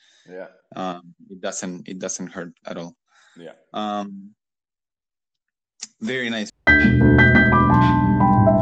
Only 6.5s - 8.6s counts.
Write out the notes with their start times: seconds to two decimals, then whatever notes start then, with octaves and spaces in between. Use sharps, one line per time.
6.67 D2 G6 B6
6.84 E1
7.01 D2
7.18 D2 G6 B6
7.35 E1 G6 B6
7.52 D3 B5 D6
7.70 B1 A5 C6
7.87 B1
8.04 G3
8.20 G3 G5 B5
8.37 A2
8.46 E5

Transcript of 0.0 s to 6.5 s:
Yeah. Um, it doesn't. It doesn't hurt at all. Yeah. Um. Very nice.